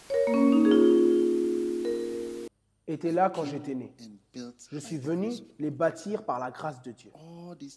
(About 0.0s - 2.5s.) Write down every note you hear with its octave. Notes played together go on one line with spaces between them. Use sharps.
C#5
A#4
A#3
C#4
D#4
G#4
F4
A#4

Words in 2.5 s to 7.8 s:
était là quand j'étais né. Je suis venu les bâtir par la grâce de Dieu.